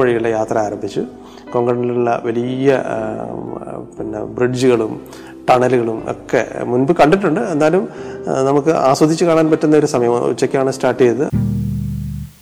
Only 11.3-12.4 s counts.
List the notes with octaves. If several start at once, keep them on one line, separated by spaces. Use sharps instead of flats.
D2 A#2 G3 A#3